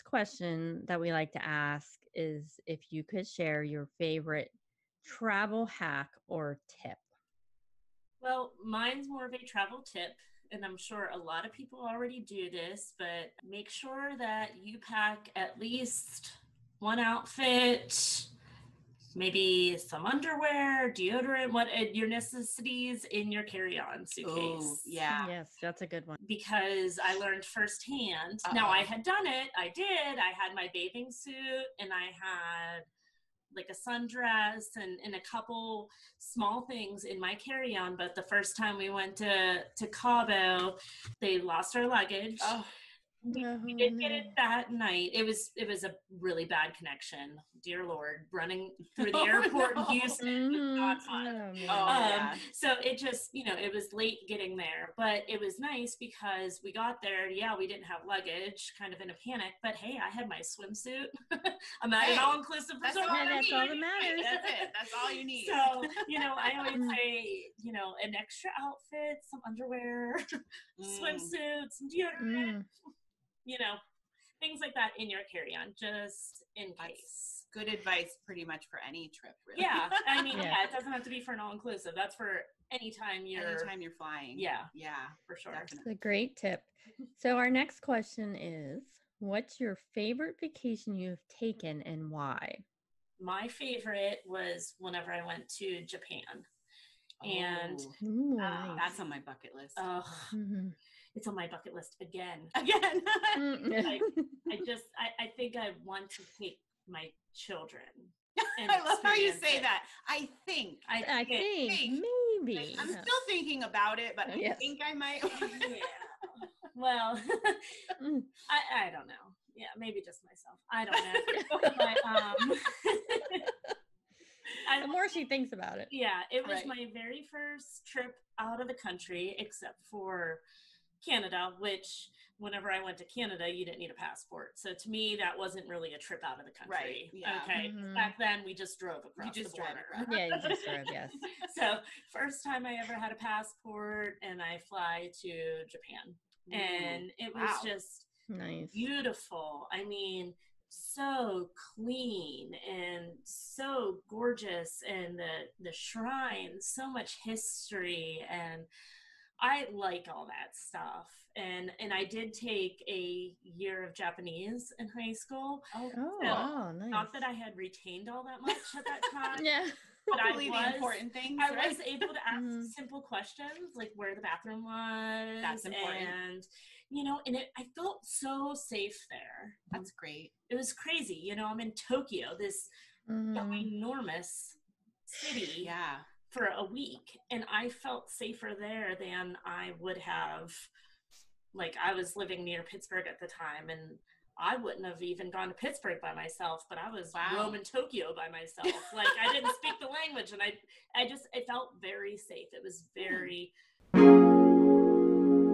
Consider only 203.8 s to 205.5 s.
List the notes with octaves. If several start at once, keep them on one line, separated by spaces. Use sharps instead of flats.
F#3 A#3 C#4 F4 G#4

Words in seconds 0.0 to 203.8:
question that we like to ask is if you could share your favorite travel hack or tip. Well, mine's more of a travel tip, and I'm sure a lot of people already do this, but make sure that you pack at least one outfit, maybe some underwear, deodorant, what uh, your necessities in your carry-on suitcase. Oh, yeah. Yes, that's a good one. because I learned firsthand. Now I had done it. I did. I had my bathing suit and I had like a sundress and, and a couple small things in my carry-on. But the first time we went to, to Cabo, they lost our luggage. Oh, we, we Oh, did get it that night. It was it was a really bad connection. Dear Lord, running through the Oh, airport no. in Houston not fun. Oh. Oh, um, yeah. so it just you know it was late getting there but it was nice because we got there yeah we didn't have luggage kind of in a panic but hey i had my swimsuit i'm at Hey, an all-inclusive that's all, that's all that matters. That's it. That's all you need. so you know i always Mm. say you know an extra outfit some underwear Mm. swimsuit some deodorant Mm. You know things like that in your carry-on just in That's case good advice pretty much for any trip, really. yeah i mean Yeah. yeah. it doesn't have to be for an all-inclusive that's for anytime you're Anytime you're flying. yeah Yeah. for sure Definitely. It's a great tip. So, our next question is What's your favorite vacation you've taken and why? my favorite was whenever I went to Japan. And Oh, Ooh, nice. that's on my bucket list. uh, Mhm. it's on my bucket list again. Again. Mm. I just, I, I think I want to take my children. and I love how you say it. that. I think. I think think. maybe. I'm Yeah. still thinking about it, but I Yes. think I might. yeah. Well, Mm. I, I don't know. Yeah, maybe just myself. I don't know. but, um, I, the more she thinks about it. Yeah, it was Right. my very first trip out of the country, except for Canada, which whenever I went to Canada, you didn't need a passport. So to me, that wasn't really a trip out of the country. Right, yeah. Okay. Mhm. Back then, we just drove across just the border. across. Yeah, you just drove, yes. so first time I ever had a passport, and I fly to Japan, and it was wow. just Nice. beautiful. I mean, so clean and so gorgeous, and the the shrines, so much history, and I like all that stuff. And and I did take a year of Japanese in high school. Oh, So, wow, nice. Not that I had retained all that much at that time. Yeah. But I Probably the was- important things. I right? was able to ask Mhm. simple questions like where the bathroom was. That's important. And, you know, and it, I felt so safe there. That's great. It was crazy. You know, I'm in Tokyo, this Mhm. enormous city Yeah. for a week, and I felt safer there than I would have like I was living near Pittsburgh at the time and I wouldn't have even gone to Pittsburgh by myself, but I was Wow. roaming Tokyo by myself. like I didn't speak the language and I I just it felt very safe. It was very